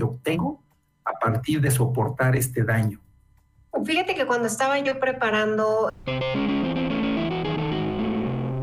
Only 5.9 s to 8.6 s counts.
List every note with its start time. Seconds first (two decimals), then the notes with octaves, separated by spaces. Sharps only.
6.07 C3 C5
6.21 C5
6.34 G#3 C#4
6.48 C#4
6.62 E2 C4
6.76 C4
6.90 A3 C#4
7.03 C#4
7.17 E2 E4
7.31 F#4
7.44 D#3 G#4
7.58 A4
7.71 G#2 F#4
7.99 A3
8.27 C3